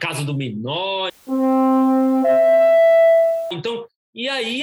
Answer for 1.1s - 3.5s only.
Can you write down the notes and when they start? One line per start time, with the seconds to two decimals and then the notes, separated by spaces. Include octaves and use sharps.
1.30 C4
2.25 E5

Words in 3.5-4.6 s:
então, e aí